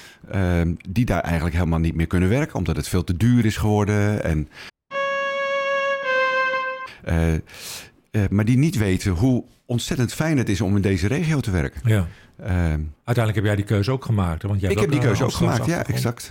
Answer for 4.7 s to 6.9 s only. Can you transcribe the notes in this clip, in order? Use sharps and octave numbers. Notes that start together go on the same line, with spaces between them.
C#5
C5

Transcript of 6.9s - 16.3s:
uh, uh, maar die niet weten hoe ontzettend fijn het is om in deze regio te werken. Ja. Uiteindelijk heb jij die keuze ook gemaakt. Want jij ik heb die keuze ook gemaakt, ja, exact.